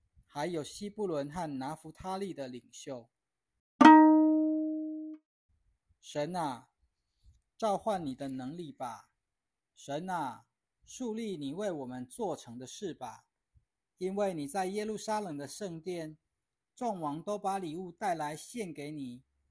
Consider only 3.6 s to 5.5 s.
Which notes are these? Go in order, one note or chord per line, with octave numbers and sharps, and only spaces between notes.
D4 D#4